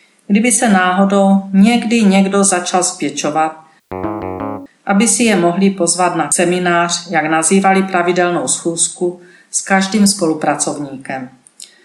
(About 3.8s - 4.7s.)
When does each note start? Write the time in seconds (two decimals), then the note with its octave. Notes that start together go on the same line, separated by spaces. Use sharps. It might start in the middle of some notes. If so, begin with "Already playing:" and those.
3.92 F#2
4.04 G#2 E4
4.22 F#2
4.40 G#2 C#4